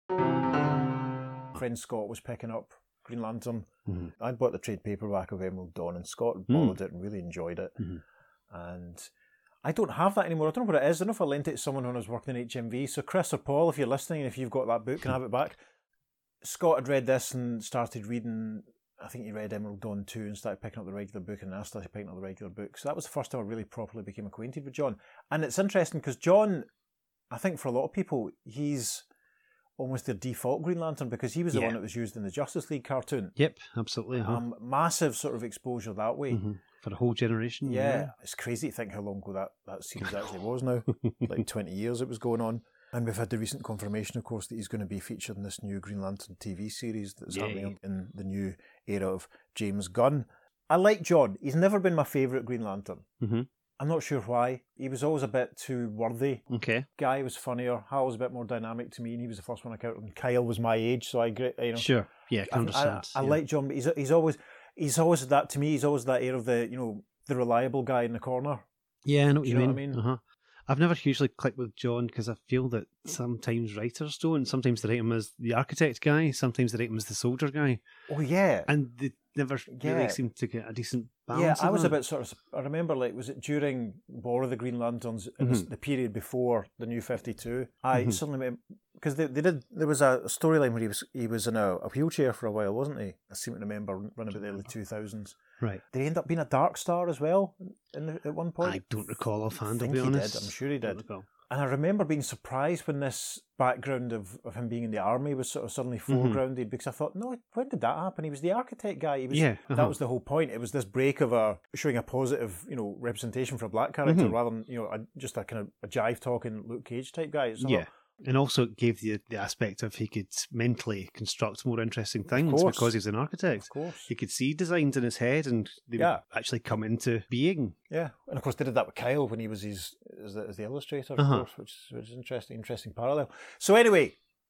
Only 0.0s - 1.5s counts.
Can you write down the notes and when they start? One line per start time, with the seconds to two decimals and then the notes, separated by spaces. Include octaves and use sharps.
0.09 F#3
0.18 C3 E3
0.43 C3
0.53 D3
0.63 C3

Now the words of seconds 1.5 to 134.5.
My friend Scott was picking up Green Lantern. Mhm. I bought the trade paperback of Emerald Dawn, and Scott Hmm. borrowed it and really enjoyed it. Mhm. And I don't have that anymore. I don't know what it is. I don't know if I lent it to someone when I was working in HMV. So, Chris or Paul, if you're listening, if you've got that book, can I have it back? Scott had read this and started reading. I think he read Emerald Dawn 2 and started picking up the regular book, and I started picking up the regular book. So that was the first time I really properly became acquainted with John. And it's interesting because John, I think for a lot of people, he's almost their default Green Lantern because he was the Yeah. one that was used in the Justice League cartoon. Yep, absolutely. uh-huh. Um, massive sort of exposure that way. Mhm. For a whole generation. Yeah, it's crazy to think how long ago that, that series actually was now. like 20 years it was going on. And we've had the recent confirmation, of course, that he's going to be featured in this new Green Lantern TV series that's Yay. happening in the new era of James Gunn. I like John. He's never been my favourite Green Lantern. hmm I'm not sure why. He was always a bit too worthy. Okay. Guy was funnier. Hal was a bit more dynamic to me, and he was the first one I counted. And Kyle was my age, so I agree. You know, Sure. Yeah, I I, understand. I, I yeah. like John, but he's he's always he's always that to me. He's always that air of the you know the reliable guy in the corner. Yeah, I know what you you know mean. what I mean? Uh-huh. I've never hugely clicked with John because I feel that sometimes writers don't. Sometimes they write him as the architect guy, sometimes they write him as the soldier guy, Oh yeah, and they never Yeah. really seem to get a decent yeah. I was a bit sort of. I remember like was it during War of the Green Lanterns in this- Mhm. the period before the New Fifty Two? I Mhm. suddenly because they, they did there was a storyline where he was he was in a, a wheelchair for a while, wasn't he? I seem to remember running about the early two thousands. right. Did he end up being a Dark Star as well in the, at one point? I don't recall offhand. think I'll be he did. honest. I'm sure he did. And I remember being surprised when this background of, of him being in the army was sort of suddenly foregrounded because I thought, no, when did that happen? He was the architect guy. He was, Yeah, uh-huh. That was the whole point. It was this break of a showing a positive, you know, representation for a black character Mhm. rather than, you know, a, just a kind of a jive talking Luke Cage type guy. It's Yeah. And also it gave the the aspect of he could mentally construct more interesting things course. because he's an architect. Of course. He could see designs in his head and they Yeah. would actually come into being. Yeah, and of course they did that with Kyle when he was his as the, as the illustrator, of Uh-huh. course, which, is- which is interesting, interesting parallel. So anyway,